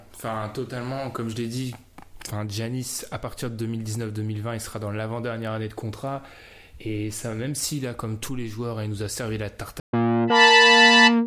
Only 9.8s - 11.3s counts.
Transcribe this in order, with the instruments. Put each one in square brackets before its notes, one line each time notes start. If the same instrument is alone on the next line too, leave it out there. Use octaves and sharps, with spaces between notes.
[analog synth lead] A#2
[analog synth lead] A#3 [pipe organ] A5 B5